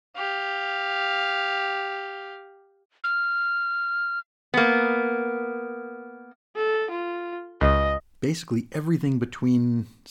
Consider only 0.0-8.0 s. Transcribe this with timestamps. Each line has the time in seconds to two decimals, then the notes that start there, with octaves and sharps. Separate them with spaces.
0.16 G4 F5
3.04 F6
4.54 A#3 B3
6.56 A4
6.90 F4
7.61 C#2 D#5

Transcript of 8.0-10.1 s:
basically everything between